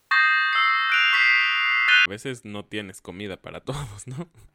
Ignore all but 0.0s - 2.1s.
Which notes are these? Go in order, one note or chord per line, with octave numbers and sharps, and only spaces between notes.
C#6 D#6 G6 A6 A#6 C7
E6 C7
F#6 D7 F7
C#6 B6 C7
F#6 G6 A6 D#7 F7 G7